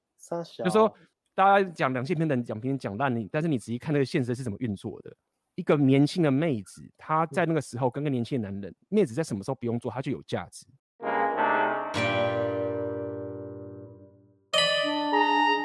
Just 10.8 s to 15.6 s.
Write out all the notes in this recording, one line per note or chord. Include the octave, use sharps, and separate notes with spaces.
C#2 G2 C#3 G#3 A#3
C3 A3 D4 D#4 G#4
G2 A#2 G3 G5
D5 D#5 B5
D4
G#4 A#5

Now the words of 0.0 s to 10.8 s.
小。就说大家讲两性平等，讲平等讲烂你，但是你仔细看那个现实是怎么运作的。一个年轻的妹子，她在那个时候跟个年轻的男人，妹子在什么时候不用做，她就有价值。